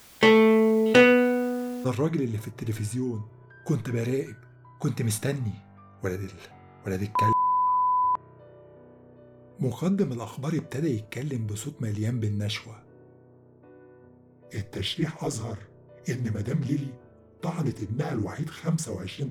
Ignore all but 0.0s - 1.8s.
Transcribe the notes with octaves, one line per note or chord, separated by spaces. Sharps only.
A3
B3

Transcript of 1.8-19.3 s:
الراجل اللي في التلفزيون. كنت براقب كنت مستني. ولد ال... ولد الكلب. مقدم الأخبار ابتدى يتكلم بصوت مليان بالنشوة. التشريح أظهر إن مدام ليلي طعنت ابنها الوحيد 25